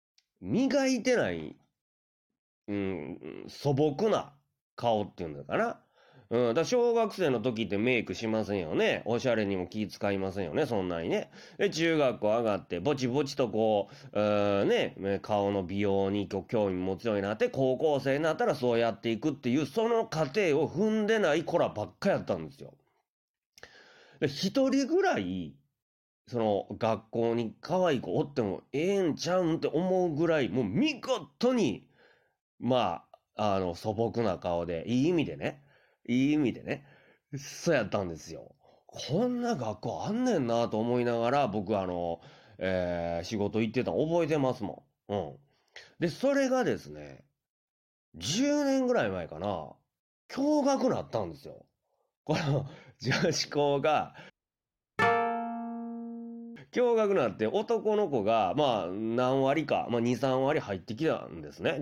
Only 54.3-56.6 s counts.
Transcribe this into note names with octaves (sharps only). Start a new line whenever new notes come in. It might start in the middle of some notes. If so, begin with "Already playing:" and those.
A#3 A4